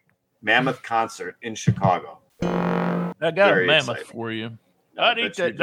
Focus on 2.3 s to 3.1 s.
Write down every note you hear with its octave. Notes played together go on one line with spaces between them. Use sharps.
F#1 F3 A#4